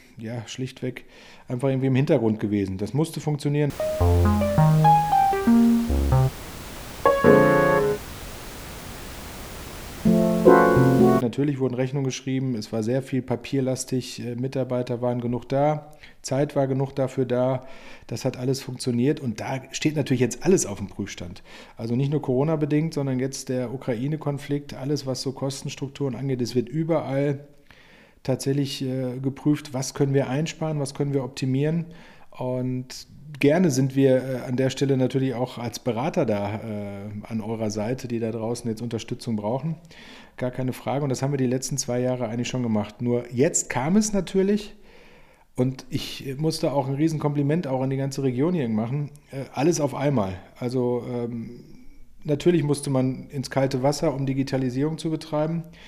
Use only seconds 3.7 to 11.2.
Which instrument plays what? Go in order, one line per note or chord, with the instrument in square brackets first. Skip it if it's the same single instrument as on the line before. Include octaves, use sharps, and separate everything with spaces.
[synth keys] D#5
F2
G#3
D5
D#3
G#5
G5
G4
A#3
C#2
C3
[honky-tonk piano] C#5
[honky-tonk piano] D3 G#3 C4 [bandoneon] F3 C#5
[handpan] F3 A3
C#4 F4 F#4 A4 B4 C5
C3
A3 F#4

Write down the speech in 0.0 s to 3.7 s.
ja schlichtweg einfach irgendwie im Hintergrund gewesen. Das musste funktionieren.